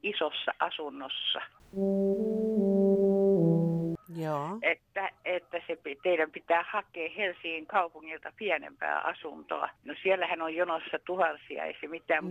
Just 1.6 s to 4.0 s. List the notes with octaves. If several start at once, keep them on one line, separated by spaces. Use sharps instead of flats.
G3
A3
G3
G3
E3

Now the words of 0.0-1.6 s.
isossa asunnossa.